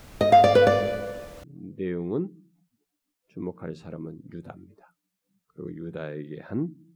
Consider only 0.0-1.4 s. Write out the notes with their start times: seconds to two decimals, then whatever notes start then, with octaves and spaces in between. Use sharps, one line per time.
0.21 D#5
0.32 F5
0.44 D5
0.55 B4
0.67 D5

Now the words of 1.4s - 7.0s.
내용은 주목할 사람은 유다입니다. 그리고 유다에게 한